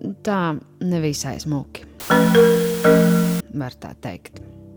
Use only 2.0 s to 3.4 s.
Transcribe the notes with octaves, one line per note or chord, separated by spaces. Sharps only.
F3 A3 C#4 B4
A#4
F3 A3 C#4 A#4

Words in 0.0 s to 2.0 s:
tā nevisai smuki,